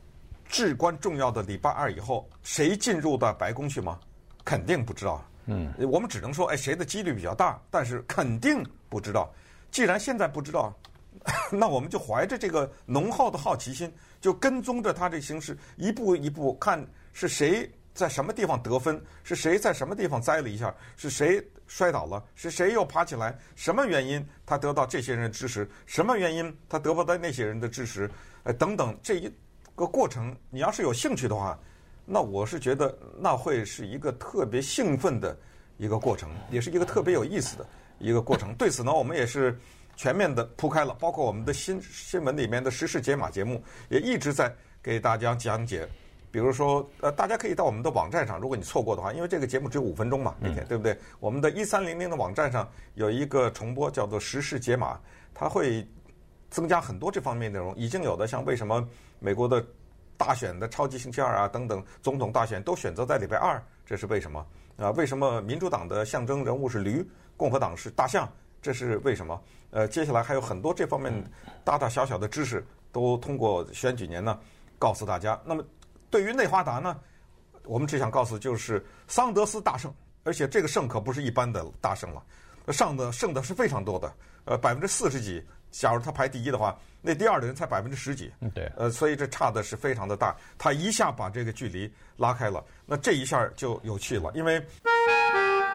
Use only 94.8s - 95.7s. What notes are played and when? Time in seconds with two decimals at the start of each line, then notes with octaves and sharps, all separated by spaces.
94.86 A#4
95.07 G#5
95.34 G4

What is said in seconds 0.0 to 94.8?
至关重要的礼拜二以后，谁进入到白宫去吗？肯定不知道。嗯，我们只能说，哎，谁的几率比较大？但是肯定不知道。既然现在不知道，那我们就怀着这个浓厚的好奇心，就跟踪着他这形势，一步一步看是谁。在什么地方得分？是谁在什么地方栽了一下？是谁摔倒了？是谁又爬起来？什么原因他得到这些人的支持？什么原因他得不到那些人的支持？呃，等等，这一个过程，你要是有兴趣的话，那我是觉得那会是一个特别兴奋的一个过程，也是一个特别有意思的一个过程。对此呢，我们也是全面的铺开了，包括我们的新新闻里面的时事解码节目，也一直在给大家讲解。比如说，呃，大家可以到我们的网站上，如果你错过的话，因为这个节目只有五分钟嘛，每天、嗯、对不对？我们的一三零零的网站上有一个重播，叫做“时事解码”，它会增加很多这方面内容。已经有的像为什么美国的大选的超级星期二啊等等，总统大选都选择在礼拜二，这是为什么？啊，为什么民主党的象征人物是驴，共和党是大象？这是为什么？呃，接下来还有很多这方面大大小小的知识，都通过选举年呢告诉大家。那么。对于内华达呢，我们只想告诉就是桑德斯大胜，而且这个胜可不是一般的大胜了，上的胜的是非常多的，呃，百分之四十几。假如他排第一的话，那第二的人才百分之十几。嗯，对。呃，所以这差的是非常的大，他一下把这个距离拉开了。那这一下就有趣了，因为